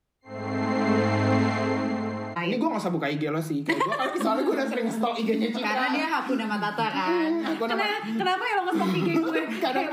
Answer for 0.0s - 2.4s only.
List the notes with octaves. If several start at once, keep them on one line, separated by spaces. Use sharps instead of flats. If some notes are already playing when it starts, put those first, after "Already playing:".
G#2 A3 C4 C7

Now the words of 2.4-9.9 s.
lain. ini gue gak usah buka IG lo sih. Kayak gue kan soalnya gue udah sering stalk IG-nya Citra. karena dia Hakuna Matata kan. Aku nama Kenapa, kenapa ya lo nge-stalk IG gue? Kayak